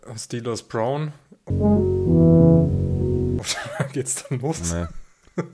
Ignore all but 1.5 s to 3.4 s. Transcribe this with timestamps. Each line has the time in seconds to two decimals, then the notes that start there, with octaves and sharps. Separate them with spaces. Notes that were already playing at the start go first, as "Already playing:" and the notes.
Already playing: F#1 C#3
1.60 G#3
1.76 F#3
2.06 E2 E3
2.38 C#3
2.69 F#1
3.00 F#3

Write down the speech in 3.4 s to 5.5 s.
da geht's dann los. Nee.